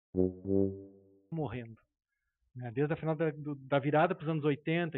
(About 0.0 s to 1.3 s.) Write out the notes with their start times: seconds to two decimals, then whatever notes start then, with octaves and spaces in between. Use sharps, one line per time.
0.16 F#2
0.46 G2